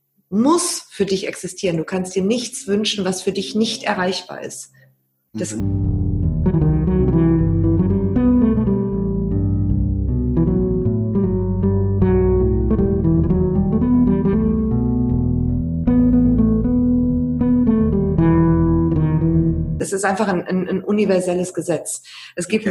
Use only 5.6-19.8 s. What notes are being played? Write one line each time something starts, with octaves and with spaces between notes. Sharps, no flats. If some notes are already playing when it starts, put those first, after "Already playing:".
Already playing: A1 G2
E1
D#2
F#3
E3
C2 D#3
F#3
C3
F#3
E3
G1 E3
E3
F#2 F#3
G3
C2 B3
A3
B2 A3
G3
A1
G2
C2
B2
E3
A1 F#3
A2
G3
G1 F#3
G2 G3
B1 F#3
A2
A3
E1 G3
E3
D#2
E3
F#3
E1 G3
A3
B3
E2
G3
G3
C2 A3
B2
E1
E2
A1 B3
B3
A2
A3
E1 B3
D#2
E1 B3
A3
D#2
G3
E1 E3
E2
E3
E1 D#3
E3
D#2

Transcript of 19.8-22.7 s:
Es ist einfach ein, ein, ein, universelles Gesetz. Es gibt okay.